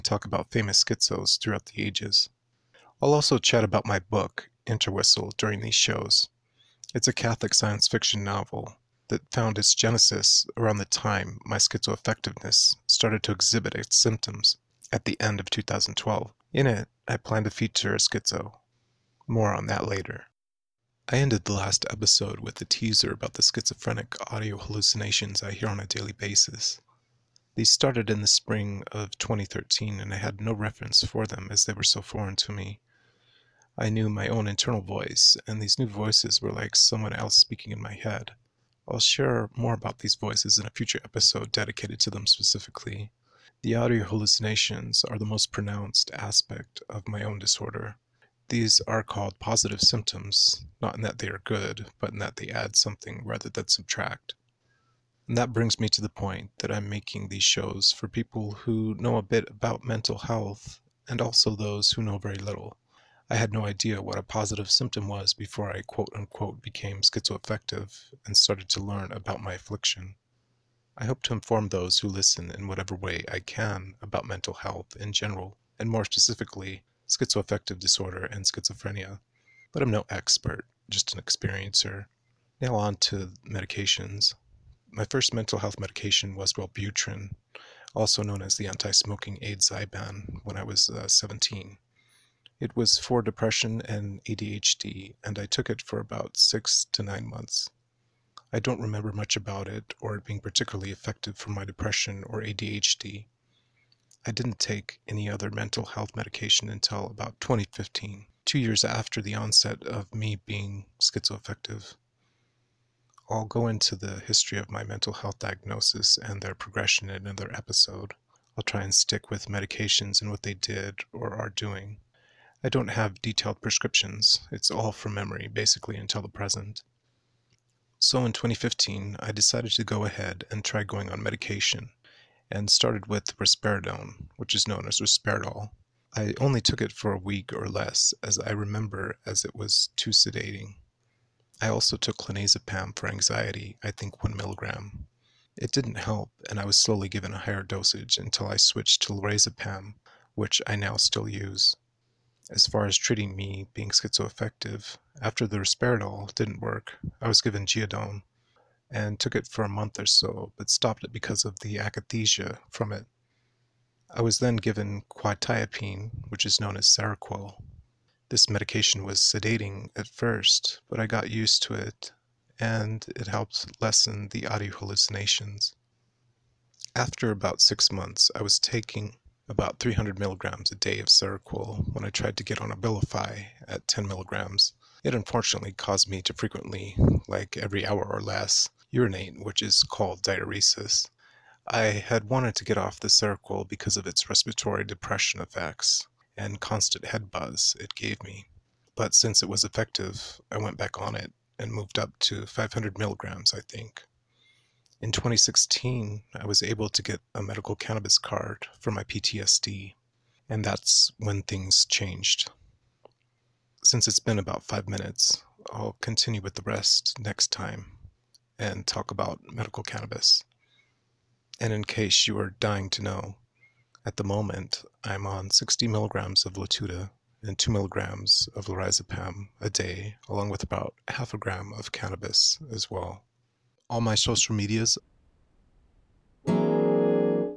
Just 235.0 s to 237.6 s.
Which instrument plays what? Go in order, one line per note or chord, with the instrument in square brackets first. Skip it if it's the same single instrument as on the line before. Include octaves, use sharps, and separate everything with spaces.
[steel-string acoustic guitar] E3 F#3 A#3 [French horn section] C4 D4 G#4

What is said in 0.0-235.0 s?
talk about famous schizos throughout the ages. I'll also chat about my book, Interwhistle, during these shows. It's a Catholic science fiction novel that found its genesis around the time my schizoaffectiveness started to exhibit its symptoms at the end of 2012. In it, I plan to feature a schizo. More on that later. I ended the last episode with a teaser about the schizophrenic audio hallucinations I hear on a daily basis. These started in the spring of 2013, and I had no reference for them as they were so foreign to me. I knew my own internal voice, and these new voices were like someone else speaking in my head. I'll share more about these voices in a future episode dedicated to them specifically. The audio hallucinations are the most pronounced aspect of my own disorder. These are called positive symptoms, not in that they are good, but in that they add something rather than subtract. And that brings me to the point that I'm making these shows for people who know a bit about mental health and also those who know very little. I had no idea what a positive symptom was before I quote unquote became schizoaffective and started to learn about my affliction. I hope to inform those who listen in whatever way I can about mental health in general, and more specifically, schizoaffective disorder and schizophrenia, but I'm no expert, just an experiencer. Now on to medications. My first mental health medication was Wellbutrin, also known as the anti-smoking aid Zyban, when I was uh, 17. It was for depression and ADHD, and I took it for about six to nine months. I don't remember much about it or it being particularly effective for my depression or ADHD. I didn't take any other mental health medication until about 2015, two years after the onset of me being schizoaffective. I'll go into the history of my mental health diagnosis and their progression in another episode. I'll try and stick with medications and what they did or are doing. I don't have detailed prescriptions, it's all from memory, basically until the present. So in 2015, I decided to go ahead and try going on medication and started with risperidone, which is known as Risperdal. I only took it for a week or less, as I remember, as it was too sedating. I also took clonazepam for anxiety, I think one milligram. It didn't help, and I was slowly given a higher dosage until I switched to lorazepam, which I now still use. As far as treating me being schizoaffective, after the Risperdal didn't work, I was given geodon, and took it for a month or so, but stopped it because of the akathisia from it. I was then given quetiapine, which is known as Seroquel. This medication was sedating at first, but I got used to it, and it helped lessen the audio hallucinations. After about six months, I was taking about 300 milligrams a day of Seroquel when I tried to get on Abilify at 10 milligrams. It unfortunately caused me to frequently, like every hour or less, urinate, which is called diuresis. I had wanted to get off the Seroquel because of its respiratory depression effects and constant head buzz it gave me. But since it was effective, I went back on it and moved up to 500 milligrams, I think. In 2016, I was able to get a medical cannabis card for my PTSD, and that's when things changed. Since it's been about five minutes, I'll continue with the rest next time and talk about medical cannabis. And in case you are dying to know, at the moment I'm on 60 milligrams of Latuda and 2 milligrams of lorazepam a day, along with about half a gram of cannabis as well. All my social medias